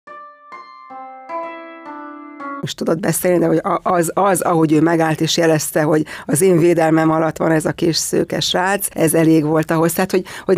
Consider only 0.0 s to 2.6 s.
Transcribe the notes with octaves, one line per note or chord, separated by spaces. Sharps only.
D5
C6
C4
E4
E5
D4
C#4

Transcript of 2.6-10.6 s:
is tudott beszélni, de hogy az, az, ahogy ő megállt és jelezte, hogy az én védelmem alatt van ez a kis szőke srác, ez elég volt ahhoz. Tehát, hogy, hogy